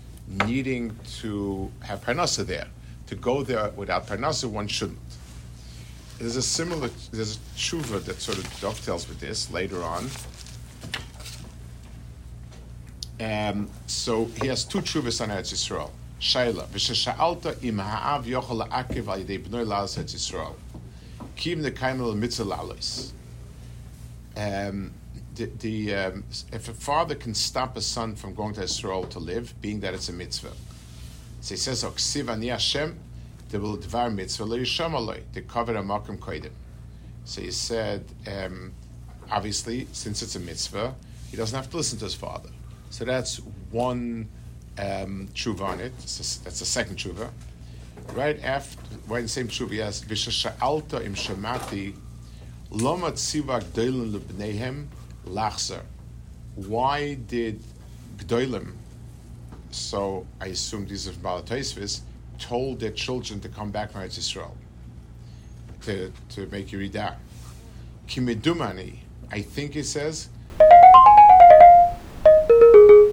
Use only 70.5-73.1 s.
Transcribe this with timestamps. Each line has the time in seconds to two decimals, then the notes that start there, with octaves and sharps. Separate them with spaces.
70.60 D#5
70.71 F5
70.83 F#5
70.94 C6
71.06 G#5
71.17 G#5
71.29 F#5
71.40 F5
71.50 D#5
71.61 F5
72.26 D#5
72.50 A#4
72.61 A#4
72.74 G#4
72.89 G#4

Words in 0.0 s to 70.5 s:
needing to have parnasa there. To go there without parnasa, one shouldn't. There's a similar. There's a tshuva that sort of dovetails with this later on. Um, so he has two tshuvas on Eretz Yisrael. Shaila, v'shesha'alta im ha'av yochel la'akiv al yidei b'noi la'as Eretz Yisrael. Kim nekayim el mitzvah la'alis. Um, the, the um, if a father can stop a son from going to Israel to live, being that it's a mitzvah, so he says, "Oksiv ani Hashem, they will dvar mitzvah le'yisham aloi, they cover a makom koidim." So he said, um, obviously, since it's a mitzvah, he doesn't have to listen to his father. So that's one um, tshuva on it. That's the second tshuva. Right after, right in the same tshuva, yes, v'shasha'alta im shemati loma tziva gdoilin lebnehem lachzer. Why did gdoilim, so I assume these are Balatoisvis, told their children to come back from Israel to, to make you read that? Kimedumani, I think it says,